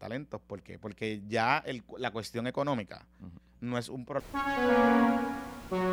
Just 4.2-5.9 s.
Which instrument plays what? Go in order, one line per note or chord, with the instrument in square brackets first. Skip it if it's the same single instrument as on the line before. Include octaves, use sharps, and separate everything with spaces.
[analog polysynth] C#4 C#5
C#4 C#5
B3 B4
A#3 A#4
F#3 F#4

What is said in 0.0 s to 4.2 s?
talentos. ¿Por qué? Porque ya la cuestión económica no, es un